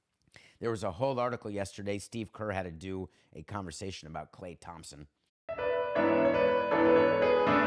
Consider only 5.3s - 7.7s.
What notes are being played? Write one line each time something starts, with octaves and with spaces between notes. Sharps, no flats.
E5
B4 D5
G#2 E3 B3 D4 C#5 E5
C#5
B4 D5
G#2 E3 B3 D4 A4 C#5
B4
A4 C#5
G#4 B4
D3 A3 D4